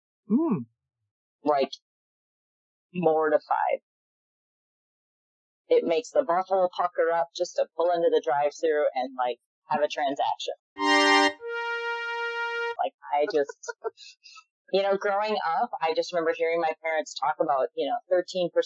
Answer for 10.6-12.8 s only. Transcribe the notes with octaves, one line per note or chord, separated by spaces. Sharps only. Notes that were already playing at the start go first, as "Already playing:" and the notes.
D4 G4 A#5 C6
A#4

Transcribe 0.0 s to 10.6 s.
Mm like mortified. It makes the butthole pucker up just to pull into the drive through and like have a transaction.